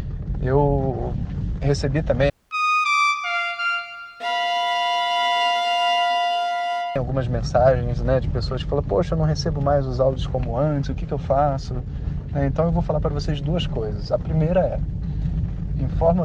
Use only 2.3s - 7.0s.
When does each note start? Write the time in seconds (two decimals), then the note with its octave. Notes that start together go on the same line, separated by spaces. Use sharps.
2.52 D#6
2.85 D6
3.24 F5
3.58 F6
4.21 F5 B5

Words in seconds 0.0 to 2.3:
Eu recebi também